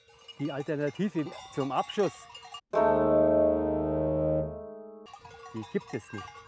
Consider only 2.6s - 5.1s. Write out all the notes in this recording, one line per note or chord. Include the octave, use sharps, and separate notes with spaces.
D#2 G#3 A3 D#4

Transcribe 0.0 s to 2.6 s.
Die Alternative zum Abschuss,